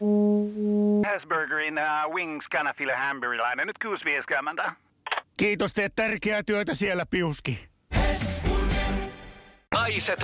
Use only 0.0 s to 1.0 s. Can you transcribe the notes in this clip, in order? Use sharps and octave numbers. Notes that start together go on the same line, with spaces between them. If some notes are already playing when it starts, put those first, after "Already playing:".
Already playing: G#3
G#3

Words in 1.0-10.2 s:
Hesburgerin uh, wings kanafila hamburilainen. Nyt 6.50. Kiitos, teet tärkeää työtä siellä, Piuski. Naiset